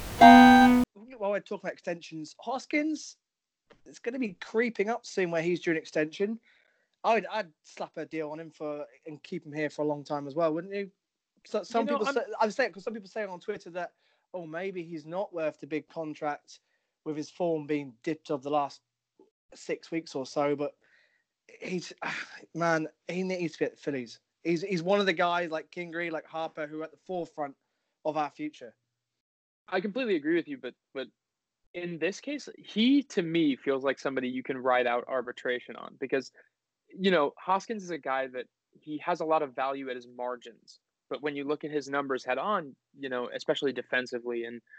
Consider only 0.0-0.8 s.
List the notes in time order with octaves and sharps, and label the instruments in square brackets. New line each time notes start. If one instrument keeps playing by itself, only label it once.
[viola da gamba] B3 [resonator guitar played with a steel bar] F5 A#5 [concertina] G5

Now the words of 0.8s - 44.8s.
we're talking about extensions, Hoskins, it's going to be creeping up soon where he's due an extension. I'd I'd slap a deal on him for and keep him here for a long time as well, wouldn't you? So, some know, people I'm- say I'm saying because some people say on Twitter that oh maybe he's not worth the big contract with his form being dipped of the last six weeks or so, but he's man he needs to be at the Phillies. He's he's one of the guys like Kingery, like Harper, who are at the forefront of our future. I completely agree with you, but but in this case, he to me feels like somebody you can ride out arbitration on because you know Hoskins is a guy that he has a lot of value at his margins, but when you look at his numbers head on, you know, especially defensively and